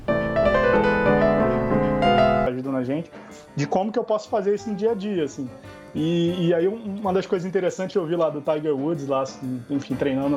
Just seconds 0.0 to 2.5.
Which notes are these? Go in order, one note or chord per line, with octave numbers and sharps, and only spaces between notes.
C3 E3 A3 D5
E5
B2 G#3 B3 D5
C5
B4
E3 G#3 B3 A4
B4
D3 G#3 B3 D5
E5
B2 A3 C4
D3 G#3 C4
B2 G#3 B3 F5
E5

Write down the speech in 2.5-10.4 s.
ajudando a gente, de como que eu posso fazer isso no dia a dia, assim. E, e aí uma das coisas interessantes eu vi lá do Tiger Woods, lá, enfim, treinando